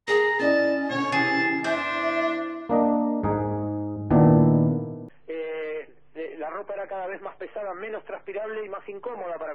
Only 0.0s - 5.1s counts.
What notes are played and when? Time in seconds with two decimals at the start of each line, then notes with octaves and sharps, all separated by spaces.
0.08 G#4 A#4 G#5 A#5
0.39 C#4 E4 D5 D#5 A5
0.90 B2 D3 C#5
1.12 C3 E3 G#4 A5
1.64 E2 D4 C5 E5
2.69 A#3 D4 D#5
3.24 G#2 D#4 G#4
4.10 A#2 D#3 B3 D4 E4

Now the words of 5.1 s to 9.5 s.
eh, eh, la ropa era cada vez más pesada, menos transpirable y más incómoda para